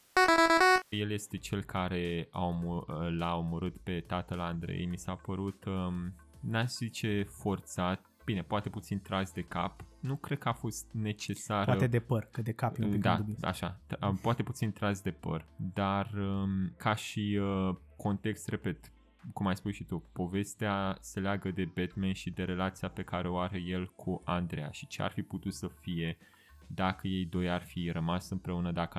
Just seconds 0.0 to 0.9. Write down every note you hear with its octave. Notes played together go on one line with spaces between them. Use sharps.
F#4
E4
E4
E4
F#4